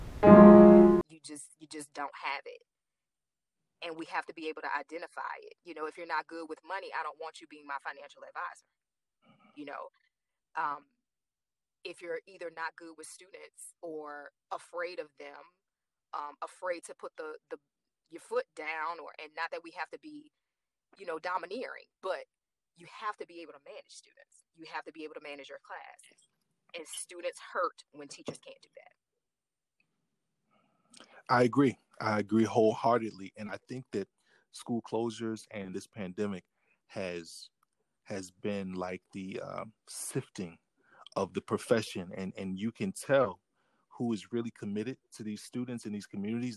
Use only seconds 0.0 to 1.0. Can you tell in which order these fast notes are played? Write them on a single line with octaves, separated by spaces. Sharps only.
G#3 F3 F#3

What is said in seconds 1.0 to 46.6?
you just you just don't have it. And we have to be able to identify it. You know, if you're not good with money, I don't want you being my financial advisor. You know, um, if you're either not good with students or afraid of them, um, afraid to put the, the your foot down, or and not that we have to be, you know, domineering, but you have to be able to manage students. You have to be able to manage your class, and students hurt when teachers can't do that. I agree. I agree wholeheartedly, and I think that school closures and this pandemic has has been like the uh, sifting of the profession, and and you can tell who is really committed to these students in these communities